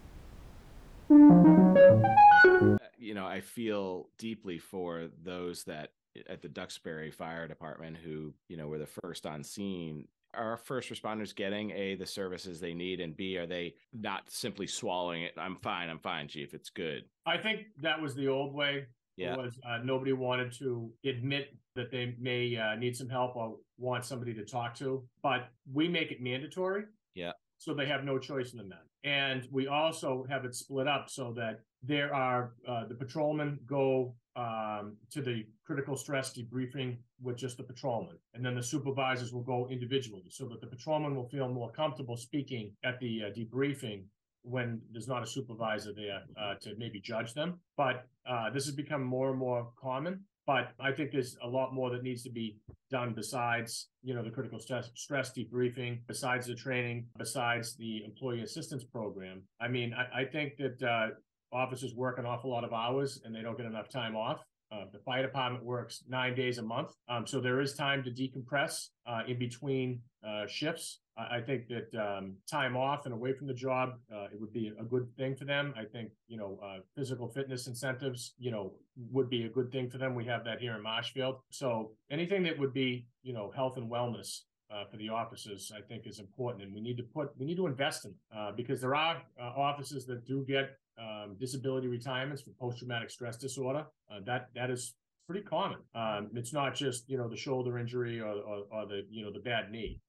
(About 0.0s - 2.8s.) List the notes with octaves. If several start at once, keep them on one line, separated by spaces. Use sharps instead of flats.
D4
F3
D#4
F#3
C#5
A2
G5
G#5
F#6
F#4
G#2